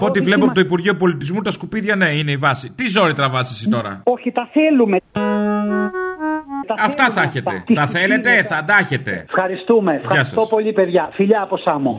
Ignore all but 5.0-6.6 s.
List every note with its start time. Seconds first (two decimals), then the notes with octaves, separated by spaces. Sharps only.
5.16 G#3 B4
5.42 G#4
5.68 F#4
5.93 F#4
6.19 D#4
6.44 C#4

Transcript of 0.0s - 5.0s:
πρώτη βλέπω από το μας- Υπουργείο Πολιτισμού, τα σκουπίδια ναι, είναι η βάση. Τι ζόρι τραβάς εσύ τώρα; Όχι, τα θέλουμε.